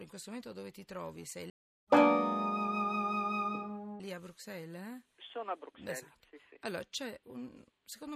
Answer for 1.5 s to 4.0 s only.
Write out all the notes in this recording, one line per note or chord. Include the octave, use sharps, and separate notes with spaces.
F#3 G#3 A#3 B3 D4 D5 G#5 D#6